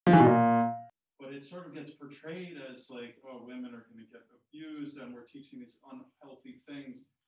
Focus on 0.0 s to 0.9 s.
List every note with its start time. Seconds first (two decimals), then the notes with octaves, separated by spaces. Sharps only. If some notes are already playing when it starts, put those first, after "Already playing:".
0.07 F3
0.13 E3
0.20 B2
0.26 A#2